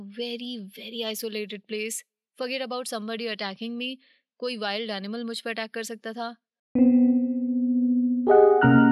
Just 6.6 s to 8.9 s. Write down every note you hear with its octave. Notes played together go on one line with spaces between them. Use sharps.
B3 C4
G4 G#4 D#5 F#5
C3 A#3 C#4 A#5 F6 F#6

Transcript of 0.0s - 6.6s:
very very isolated place forget about somebody attacking me कोई वाइल्ड एनिमल मुझ पर अटैक कर सकता था।